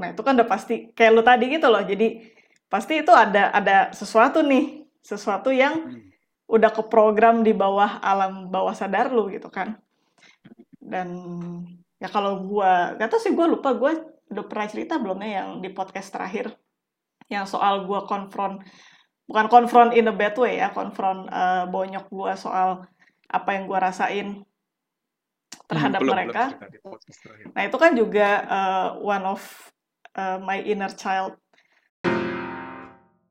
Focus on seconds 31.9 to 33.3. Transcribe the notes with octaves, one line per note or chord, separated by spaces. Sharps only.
F2 A2 C3 F3 F#3